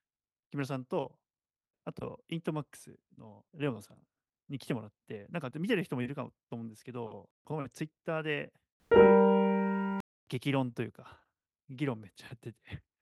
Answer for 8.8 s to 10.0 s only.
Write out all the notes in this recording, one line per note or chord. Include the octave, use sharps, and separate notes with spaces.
G3 A#4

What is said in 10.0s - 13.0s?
激論というか、議論めっちゃやってて、